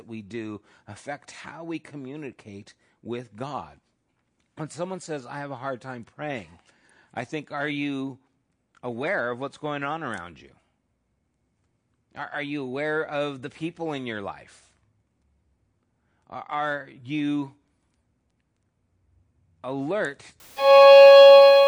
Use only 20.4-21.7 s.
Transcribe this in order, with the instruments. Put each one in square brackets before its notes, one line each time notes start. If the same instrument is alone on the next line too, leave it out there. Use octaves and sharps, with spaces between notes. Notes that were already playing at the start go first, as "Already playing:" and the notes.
[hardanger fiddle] C#5 G#5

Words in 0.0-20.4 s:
we do affect how we communicate with God when someone says, I have a hard time praying, I think, are you aware of what's going on around you? Are, are you aware of the people in your life? Are, are you alert